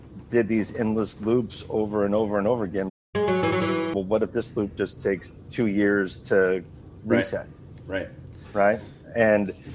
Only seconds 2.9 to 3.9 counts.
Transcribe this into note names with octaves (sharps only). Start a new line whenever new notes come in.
G#3
F#3
E3
F#3
E3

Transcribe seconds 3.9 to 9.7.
Well, what if this loop just takes two years to reset, Right. right? And